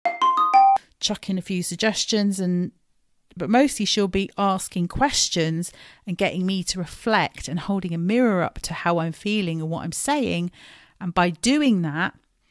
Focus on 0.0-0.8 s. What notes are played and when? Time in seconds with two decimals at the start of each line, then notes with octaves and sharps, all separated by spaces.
0.05 F5
0.22 C6
0.37 D#6
0.54 G5